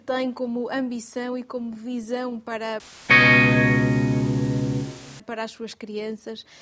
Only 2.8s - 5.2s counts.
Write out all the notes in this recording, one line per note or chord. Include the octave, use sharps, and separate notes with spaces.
C#2 B2 C#5 D#5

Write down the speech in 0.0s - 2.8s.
tem como ambição e como visão para,